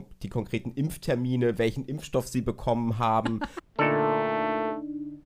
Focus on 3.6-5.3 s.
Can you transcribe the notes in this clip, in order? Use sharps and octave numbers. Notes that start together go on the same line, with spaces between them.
A#2 D3 A3 D4 D#4 A4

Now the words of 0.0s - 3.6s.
die konkreten Impftermine, welchen Impfstoff sie bekommen haben,